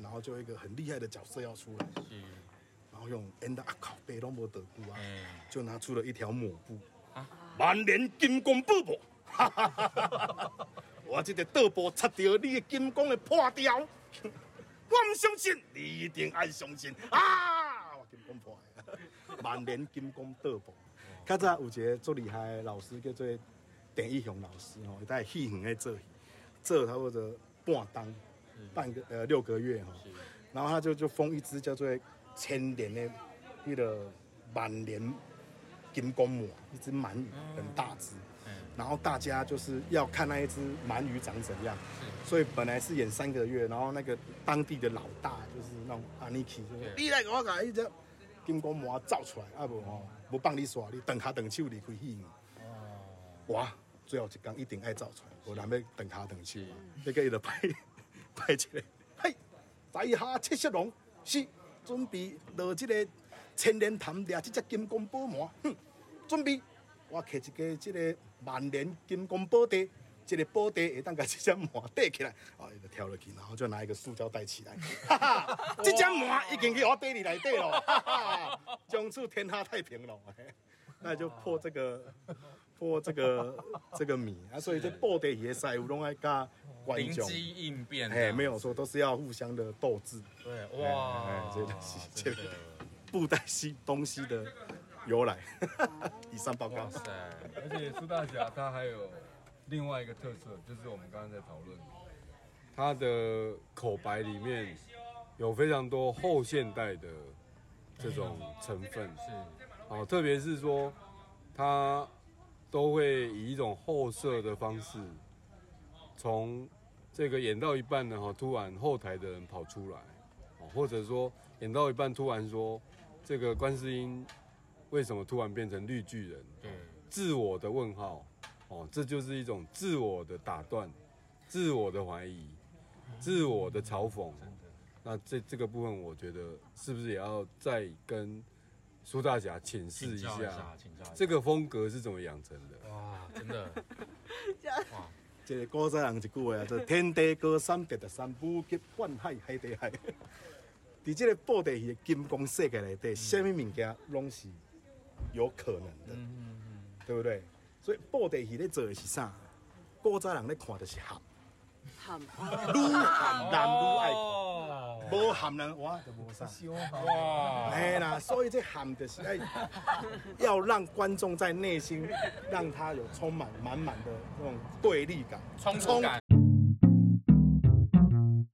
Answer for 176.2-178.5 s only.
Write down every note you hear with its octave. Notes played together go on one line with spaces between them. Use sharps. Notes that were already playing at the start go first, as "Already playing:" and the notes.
G#2 C#3 A3 D4
A2 F3 B3 C#4
C#2 D#3 G3 B3
E2 G#2 C3
C2 F3 F#3
A#2